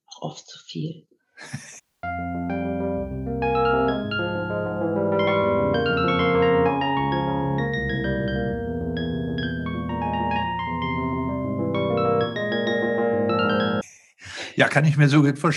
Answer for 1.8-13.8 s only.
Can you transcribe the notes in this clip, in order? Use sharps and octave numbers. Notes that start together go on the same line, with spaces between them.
F2 F5
F2
F2
G3 G5
G3
G3
C2
C3
A#3
A#3 G#5
A#3 E6
F6
C3
G#3 G#6
G#2
F6
F3
G#2
G#3
G#2
E3
G3
G3
C6
G3 C#6
E2
C#3
A#3 G6
F2 F6
E6
F3 C#6
A#3 C6
A#3
A#5
C#3
C#3 G#5
C#3 A#5
C#2 C#6
F3 G#6
C#3
C#2
A#3 A#6
C2 A#6
C2 G#6
G3 G6
A#2
G6
A#3
E2
E2
E2
E2 G#6
C3
E2
G#6
A#2 G6
G#3
C#6
A#2
A#2 A#5
G#3 G#5
A#5
A#2
G#5
F3 A#5
E2
C6
E2
C3 C6
C3
C3
G3
G#2
E3
G3 C#6
A#3
E6
A#3
A#2 G#6
G#3 A#6
A#2 G#6
A#2 A#6
A#2
A#2
G#2
F3 E6
F6
G#2
G6
G#6